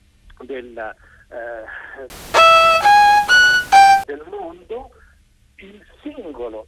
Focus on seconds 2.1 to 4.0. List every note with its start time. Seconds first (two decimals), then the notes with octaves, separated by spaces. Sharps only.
2.34 E5
2.82 G#5
3.29 F#6
3.72 G5